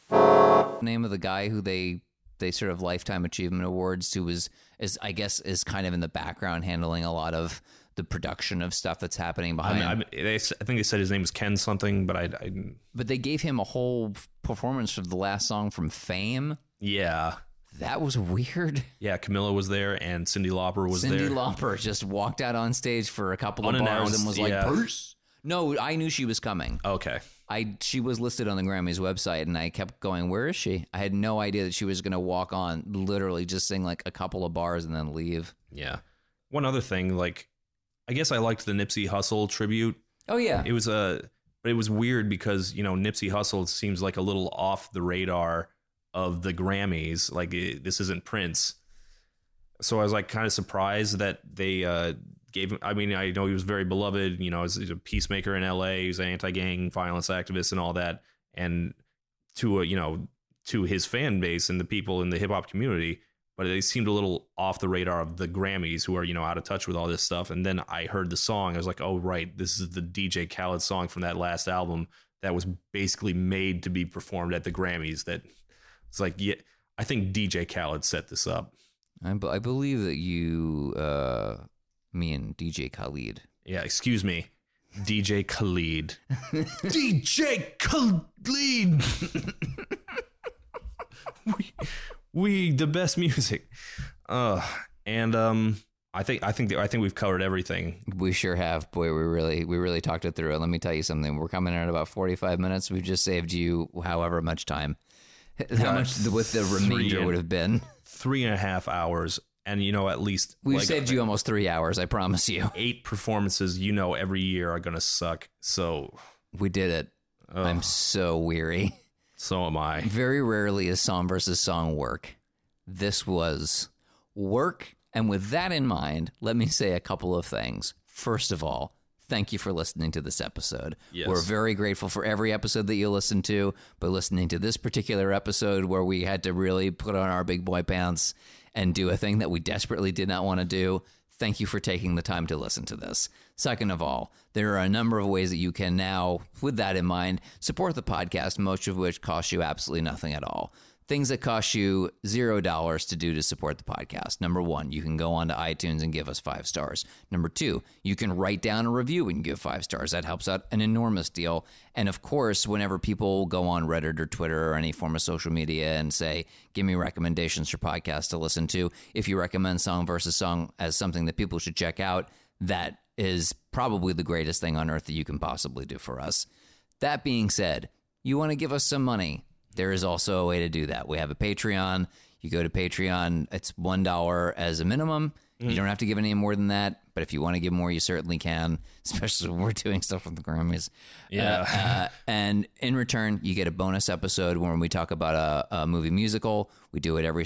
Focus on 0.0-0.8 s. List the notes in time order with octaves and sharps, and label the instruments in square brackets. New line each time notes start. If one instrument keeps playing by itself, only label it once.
[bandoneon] G#2 C#3 F#3 A3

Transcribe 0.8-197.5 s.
name of the guy who they they sort of lifetime achievement awards who was is I guess is kind of in the background handling a lot of the production of stuff that's happening I, behind. I, mean, they, I think they said his name was Ken something, but I, I but they gave him a whole performance of the last song from Fame. yeah, That was weird. yeah. Camilla was there, and Cyndi Lauper was Cyndi there. Cyndi Lauper just walked out on stage for a couple of bars and was like, yeah. "Peace." No, I knew she was coming. okay, I she was listed on the Grammys website, and I kept going, "Where is she?" I had no idea that she was going to walk on, literally just sing like a couple of bars and then leave. yeah. One other thing, like, I guess I liked the Nipsey Hussle tribute. Oh yeah, It was a, but it was weird because you know Nipsey Hussle seems like a little off the radar of the Grammys. Like it, this isn't Prince, so I was like kind of surprised that they uh, gave him. I mean, I know he was very beloved. You know, he's a peacemaker in L.A. He's an anti-gang violence activist and all that. And to a, you know to his fan base and the people in the hip hop community, but they seemed a little off the radar of the Grammys, who are you know out of touch with all this stuff. And then I heard the song. I was like, oh right, this is the DJ Khaled song from that last album that was basically made to be performed at the Grammys. That it's like, yeah, I think DJ Khaled set this up. I, I believe that you, uh, me and DJ Khalid. Yeah, excuse me. DJ Khalid. DJ Khalid. we, we the best music. Uh and um I think I think I think we've covered everything. We sure have. Boy, we really we really talked it through. And let me tell you something. We're coming in at about 45 minutes. We've just saved you however much time. How much the, with the remainder and- would have been. Three and a half hours, and you know at least We've like, saved you uh, almost 3 hours, I promise you. eight performances. You know every year are gonna suck. So We did it. I'm so weary. so am I. Very rarely is song versus song work. This was work. And with that in mind, let me say a couple of things. First of all, thank you for listening to this episode. Yes. We're very grateful for every episode that you listen to, but listening to this particular episode where we had to really put on our big boy pants and do a thing that we desperately did not want to do. Thank you for taking the time to listen to this. Second of all, there are a number of ways that you can now, with that in mind, support the podcast, most of which cost you absolutely nothing at all. Things that cost you zero dollars to do to support the podcast. Number one, you can go onto iTunes and give us five stars. Number two, you can write down a review and give five stars. That helps out an enormous deal. And of course, whenever people go on Reddit or Twitter or any form of social media and say, give me recommendations for podcasts to listen to, if you recommend Song versus Song as something that people should check out, that is probably the greatest thing on earth that you can possibly do for us. That being said, you want to give us some money. There is also a way to do that. We have a Patreon. You go to Patreon, it's $1 as a minimum. You don't have to give any more than that, but if you want to give more, you certainly can, especially when we're doing stuff with the Grammys. Yeah. Uh, and in return, you get a bonus episode when we talk about a, a movie musical. We do it every